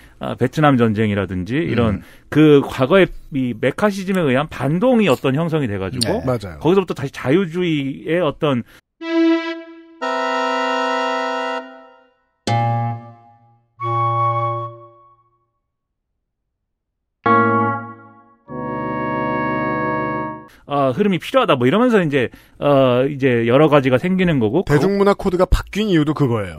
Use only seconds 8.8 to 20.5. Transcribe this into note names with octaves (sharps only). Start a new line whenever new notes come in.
E4
C4 B4 E5 A#5 F6
A#2
A#2 C#6
A2 A#3 C#4 C#6
D2 B2 B3 D#4 C#5 A#5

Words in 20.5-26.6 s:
어, 흐름이 필요하다 뭐 이러면서 이제 어 이제 여러 가지가 생기는 거고 대중문화 코드가 바뀐 이유도 그거예요.